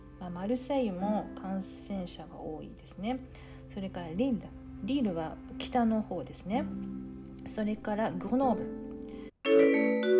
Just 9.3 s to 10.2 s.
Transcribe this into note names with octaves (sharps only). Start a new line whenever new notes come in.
C#4 E4 A4 C#5
B4 D5
A3
F#4